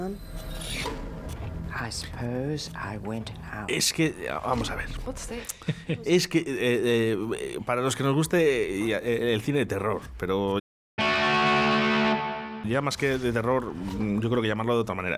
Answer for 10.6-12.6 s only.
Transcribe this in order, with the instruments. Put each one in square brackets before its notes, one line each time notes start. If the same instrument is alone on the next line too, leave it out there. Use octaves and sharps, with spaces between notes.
[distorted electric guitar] A3 F#4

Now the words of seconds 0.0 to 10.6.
Es que, vamos a ver. Es que, eh, eh, para los que nos guste eh, el cine de terror, pero